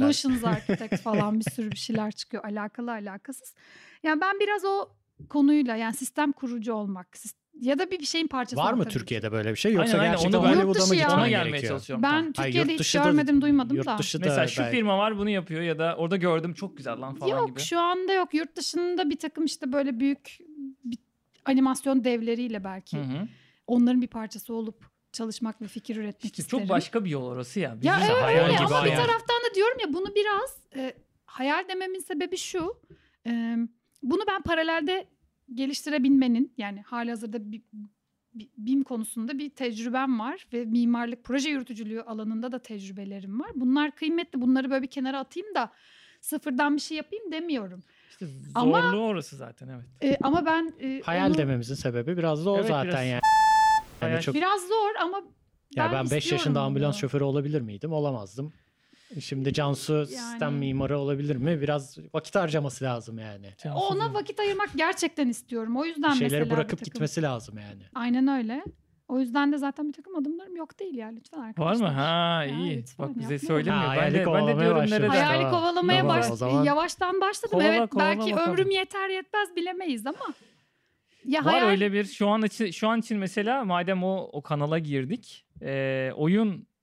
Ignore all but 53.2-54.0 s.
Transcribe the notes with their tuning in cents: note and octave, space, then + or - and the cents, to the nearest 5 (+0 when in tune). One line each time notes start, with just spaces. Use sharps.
A5 -10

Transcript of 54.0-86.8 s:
hayal. Çok, biraz zor ama ya ben 5 istiyorum yaşında bunu. ambulans şoförü olabilir miydim? Olamazdım. Şimdi Cansu sistem mimarı olabilir mi? Biraz vakit harcaması lazım yani. Ona vakit ayırmak gerçekten istiyorum. O yüzden şeyleri mesela bırakıp takım- gitmesi lazım yani. Aynen öyle. O yüzden de zaten bir takım adımlarım yok değil ya lütfen Var arkadaşlar. mı? Ha Ya iyi. lütfen Bak bize yapmayalım. söylemiyor. Ha, ben, de, ben de diyorum başladı. nerede? Hayali Tamam. kovalamaya Tamam, baş zaman- yavaştan başladım. Kovala, evet kovala belki bakalım. ömrüm yeter yetmez bilemeyiz ama. Ya Var hayal öyle bir şu an için şu an için mesela madem o o kanala girdik e, oyun